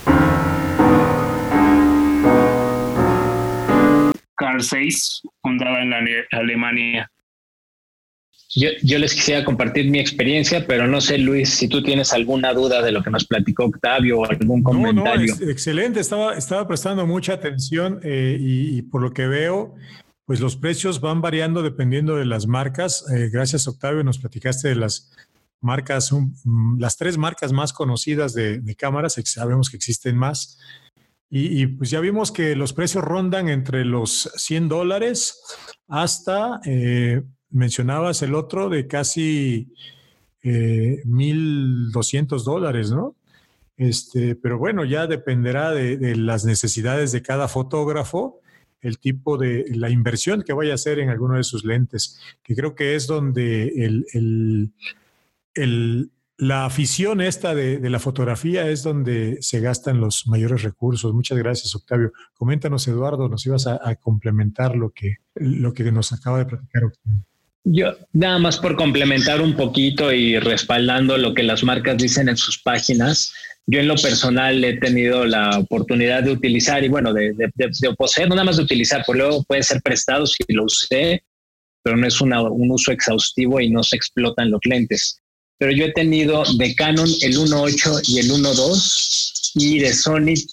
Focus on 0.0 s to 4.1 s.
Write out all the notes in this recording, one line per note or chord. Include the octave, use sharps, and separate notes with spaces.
F#1 F2 D#3
A#1 G#2 D#3 G#3 B3
D2 D3 G#3
B2 G#3 B3 D#4 F#4
A#1 A#2 F#3
D3 G#3 B3 D4